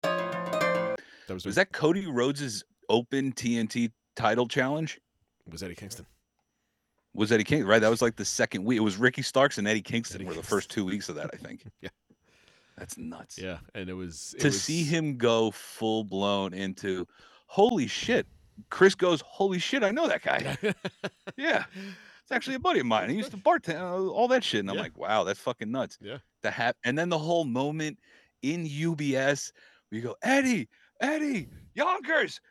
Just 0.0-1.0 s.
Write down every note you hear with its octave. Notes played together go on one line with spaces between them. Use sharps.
F3 C#5 D#5
A2
F3
A2
D#5
F3 C5 D5
A2